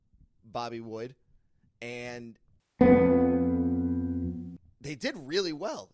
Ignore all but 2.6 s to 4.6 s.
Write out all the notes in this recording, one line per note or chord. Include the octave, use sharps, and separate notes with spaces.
F2 B3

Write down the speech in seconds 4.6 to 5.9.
they did really well.